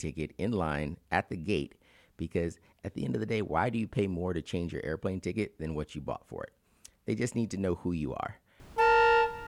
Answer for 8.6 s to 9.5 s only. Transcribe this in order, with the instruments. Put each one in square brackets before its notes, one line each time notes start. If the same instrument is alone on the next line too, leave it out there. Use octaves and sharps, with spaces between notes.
[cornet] A#4 [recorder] A5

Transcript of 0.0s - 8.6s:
ticket in line at the gate because at the end of the day why do you pay more to change your airplane ticket than what you bought for it? They just need to know who you are.